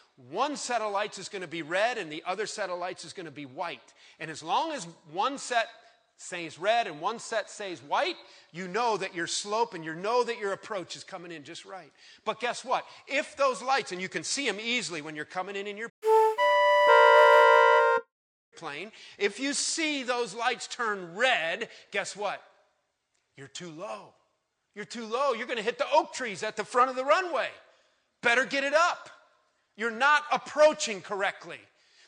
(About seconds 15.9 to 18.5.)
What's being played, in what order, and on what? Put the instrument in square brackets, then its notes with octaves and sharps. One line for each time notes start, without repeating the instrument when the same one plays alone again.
[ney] A4
[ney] D5 [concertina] B5
[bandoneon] A#4 C5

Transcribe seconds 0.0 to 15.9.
one set of lights is going to be red and the other set of lights is going to be white. And as long as one set stays red and one set says white, you know that your slope and you know that your approach is coming in just right. But guess what? If those lights, and you can see them easily when you're coming in in your